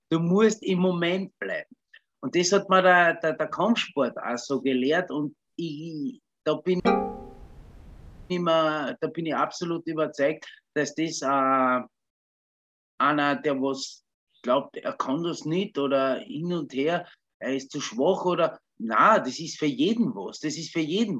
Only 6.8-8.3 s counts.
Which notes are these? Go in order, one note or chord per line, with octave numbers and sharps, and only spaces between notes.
G3 A#3 C4 G4 G#4